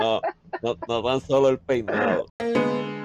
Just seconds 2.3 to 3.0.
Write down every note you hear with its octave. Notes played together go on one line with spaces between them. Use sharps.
A#3
D3 G#3 B3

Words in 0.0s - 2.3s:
No, no, no tan solo el peinado.